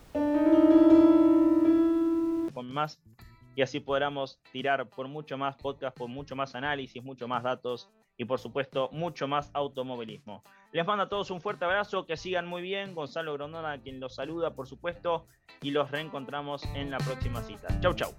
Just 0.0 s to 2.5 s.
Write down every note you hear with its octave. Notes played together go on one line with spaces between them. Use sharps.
D4
D#4
E4
D#4
E4
E4
E4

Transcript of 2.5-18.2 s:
con más. Y así podamos tirar por mucho más podcast, por mucho más análisis, mucho más datos y por supuesto mucho más automovilismo. Les mando a todos un fuerte abrazo, que sigan muy bien, Gonzalo Grondona quien los saluda por supuesto y los reencontramos en la próxima cita. Chau chau.